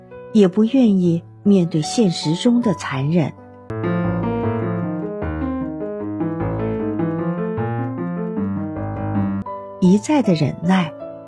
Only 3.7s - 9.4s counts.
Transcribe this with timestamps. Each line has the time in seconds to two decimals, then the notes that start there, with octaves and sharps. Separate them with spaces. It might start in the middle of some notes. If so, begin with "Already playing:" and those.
Already playing: A2
3.83 F3
4.04 A1
4.23 A#3
4.43 A2
4.62 F3
4.82 D#3
5.02 G#3
5.22 D#2
5.41 C4
5.61 D#3
5.80 G#3
6.00 G#2
6.20 E3
6.40 A1
6.59 A3
6.79 G#2
6.99 E3
7.18 F3
7.38 A3
7.57 A#2
7.78 C4
7.98 F3
8.17 A3
8.37 G2
8.56 D#3
8.76 G#1
8.96 G#1
9.15 G2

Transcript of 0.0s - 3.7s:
也不愿意面对现实中的残忍，